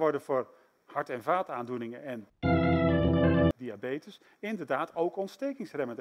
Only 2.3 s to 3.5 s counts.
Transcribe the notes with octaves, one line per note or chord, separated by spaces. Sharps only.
F2 C3 E3 F5
E5
F5
E5
D5
F2 C3 E3
D5
C5
D5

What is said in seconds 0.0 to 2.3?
worden voor hart- en vaataandoeningen en